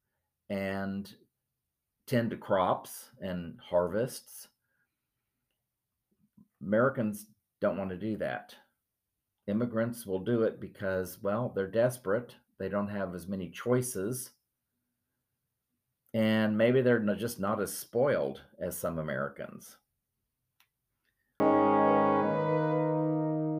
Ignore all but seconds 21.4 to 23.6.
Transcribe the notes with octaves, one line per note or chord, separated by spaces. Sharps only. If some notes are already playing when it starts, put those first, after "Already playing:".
Already playing: G#2 D#3 G#3 C#4
B4
D#3 A#3 D#4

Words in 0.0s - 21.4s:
and tend to crops and harvests. Americans don't want to do that. Immigrants will do it because, well, they're desperate. They don't have as many choices and maybe they're just not as spoiled as some Americans.